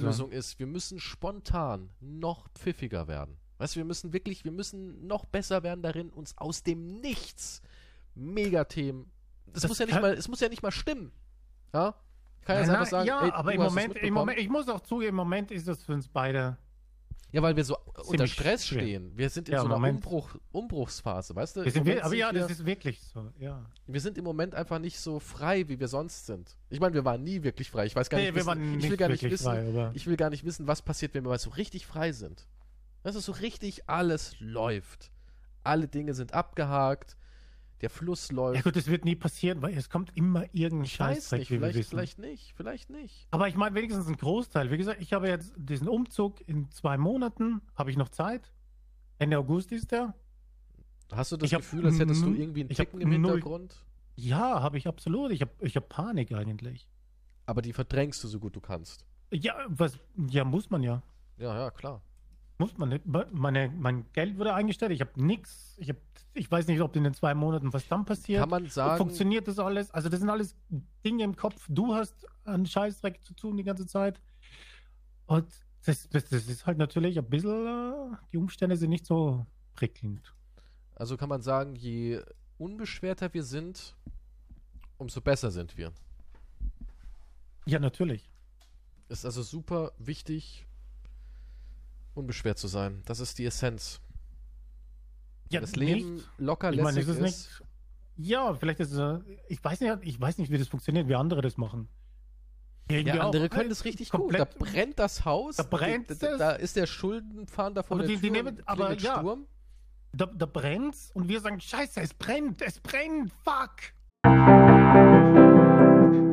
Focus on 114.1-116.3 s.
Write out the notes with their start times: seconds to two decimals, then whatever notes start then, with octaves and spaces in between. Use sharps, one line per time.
114.24 C2
114.46 C3 G3
114.68 C2
114.90 C3 G3
115.12 E3
115.34 G3 C4 E4
115.56 E3
115.78 G3 C4 E4
116.01 E3